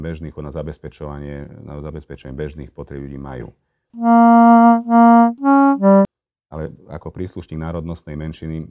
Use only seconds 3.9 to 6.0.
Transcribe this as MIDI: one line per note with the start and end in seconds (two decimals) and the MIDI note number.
3.96 4.76 58
4.84 5.26 58
5.41 5.72 61
5.78 6.02 55